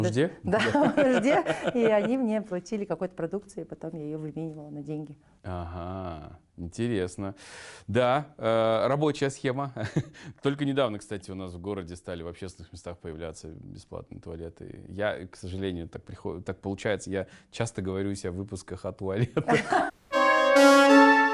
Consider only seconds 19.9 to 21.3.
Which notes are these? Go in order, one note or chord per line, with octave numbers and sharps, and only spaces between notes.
C4 D#4 C5 C#5
C#4
A4 A5